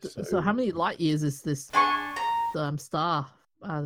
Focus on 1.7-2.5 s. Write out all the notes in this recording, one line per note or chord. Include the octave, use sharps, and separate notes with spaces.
D4 G#5 C6 C#6
A#5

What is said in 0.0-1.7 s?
so, so how many light years is this